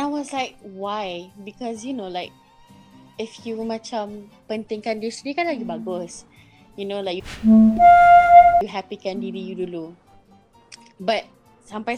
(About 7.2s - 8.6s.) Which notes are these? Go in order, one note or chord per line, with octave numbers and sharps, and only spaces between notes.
A3
F5